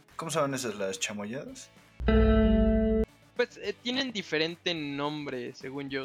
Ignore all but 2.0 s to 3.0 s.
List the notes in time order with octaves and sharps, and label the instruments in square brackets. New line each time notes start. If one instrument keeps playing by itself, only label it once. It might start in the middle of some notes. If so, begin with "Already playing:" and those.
Already playing: [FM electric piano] B1
[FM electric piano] G1 [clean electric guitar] A3
[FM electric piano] G3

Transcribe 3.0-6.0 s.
Pues eh, tienen diferente nombre, según yo.